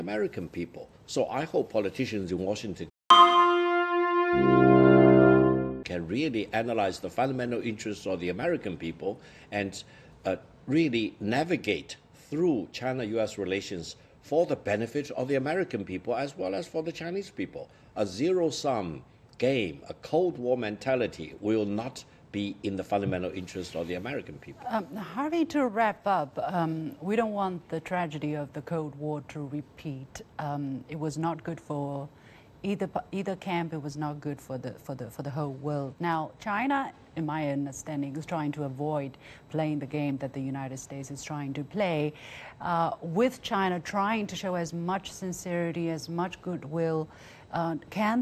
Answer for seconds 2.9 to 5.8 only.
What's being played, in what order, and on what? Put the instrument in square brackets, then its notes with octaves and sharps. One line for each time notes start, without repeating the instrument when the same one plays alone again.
[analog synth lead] F4 [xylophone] C6 D#6
[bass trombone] C2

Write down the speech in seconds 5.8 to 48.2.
can really analyze the fundamental interests of the American people and uh, really navigate through China US relations for the benefit of the American people as well as for the Chinese people. A zero sum game, a Cold War mentality will not be in the fundamental interest of the American people. Um, Harvey, to wrap up, um, we don't want the tragedy of the Cold War to repeat. Um, it was not good for either either camp. It was not good for the for the for the whole world. Now, China, in my understanding, is trying to avoid playing the game that the United States is trying to play. Uh, with China trying to show as much sincerity, as much goodwill, uh, can